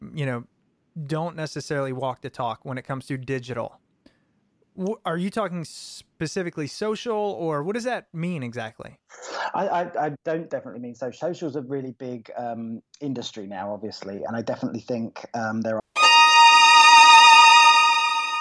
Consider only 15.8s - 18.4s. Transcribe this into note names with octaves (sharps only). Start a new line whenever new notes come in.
A#5 D#6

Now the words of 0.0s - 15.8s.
you know don't necessarily walk the talk when it comes to digital are you talking specifically social, or what does that mean exactly? I, I, I don't definitely mean social. Social is a really big um, industry now, obviously, and I definitely think um, there